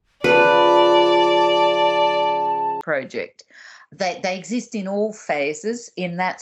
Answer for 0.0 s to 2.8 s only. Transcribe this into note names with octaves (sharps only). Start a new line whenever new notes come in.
C#3 F3 B4 D5 A5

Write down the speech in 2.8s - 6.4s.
project. They, they exist in all phases in that